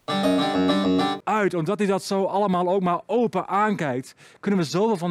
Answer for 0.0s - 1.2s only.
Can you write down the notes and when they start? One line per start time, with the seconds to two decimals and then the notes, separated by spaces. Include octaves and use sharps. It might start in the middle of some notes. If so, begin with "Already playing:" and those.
0.08 D3 G3
0.23 F#2 D#5
0.38 D3 G3
0.54 F#2
0.68 D3 G3
0.84 F#2
0.99 D3 G3